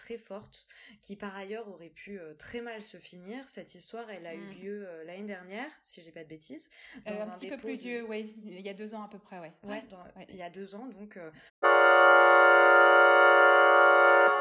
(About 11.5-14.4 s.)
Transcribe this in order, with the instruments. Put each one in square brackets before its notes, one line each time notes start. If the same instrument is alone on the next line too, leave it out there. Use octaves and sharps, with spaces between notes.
[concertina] F4 G#4 A#4 C#5 D5 F#5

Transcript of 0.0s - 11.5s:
très forte, qui par ailleurs aurait pu très mal se finir. Cette histoire, elle a eu mm. lieu l'année dernière, si j'ai pas de bêtises. Dans un, petit peu plus vieux, oui, il y a deux ans à peu près, ouais. Ouais, dans, il y a deux ans, donc euh,